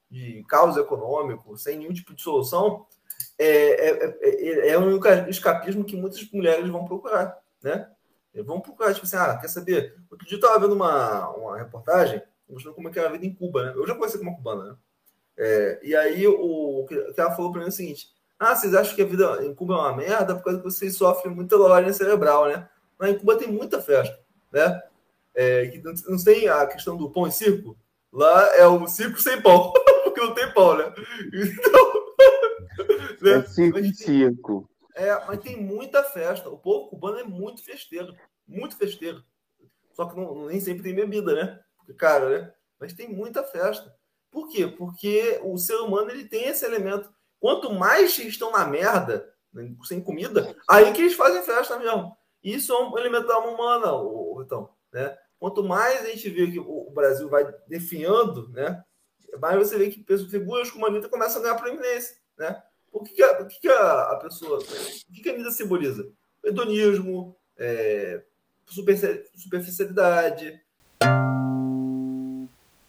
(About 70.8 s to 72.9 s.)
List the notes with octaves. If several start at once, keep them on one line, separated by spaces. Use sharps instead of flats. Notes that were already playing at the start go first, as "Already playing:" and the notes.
C3 F5